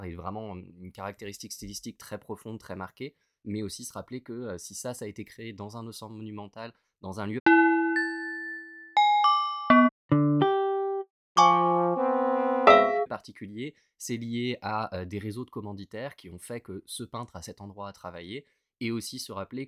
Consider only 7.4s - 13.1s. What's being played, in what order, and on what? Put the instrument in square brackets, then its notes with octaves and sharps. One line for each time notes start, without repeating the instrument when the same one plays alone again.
[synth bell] E4
A6
G#5
D6
B3
[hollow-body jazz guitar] D3
G4
[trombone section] F3 [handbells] G#5 C#6 D6
[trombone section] B3 C4
[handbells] G#4 F5 [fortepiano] E5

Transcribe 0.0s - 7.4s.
et vraiment une caractéristique stylistique très profonde, très marquée. Mais aussi se rappeler que si ça, ça a été créé dans un ensemble monumental, dans un lieu